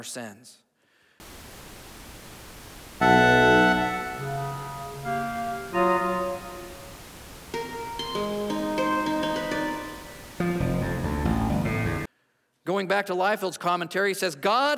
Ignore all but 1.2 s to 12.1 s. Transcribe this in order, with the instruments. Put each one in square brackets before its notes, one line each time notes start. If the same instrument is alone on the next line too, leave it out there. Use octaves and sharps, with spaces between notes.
[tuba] B1 [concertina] E5 F#5 A5
[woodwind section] C#3
A#3 G4 F5
[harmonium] F#3 F4 [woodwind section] A#5 D#6
[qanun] A#4
C6
G#3
D#4
C5
D#4
D#4
B4
D5
[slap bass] F3
F1
F2
D2
A1
G1
A2
E2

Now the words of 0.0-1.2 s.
sins.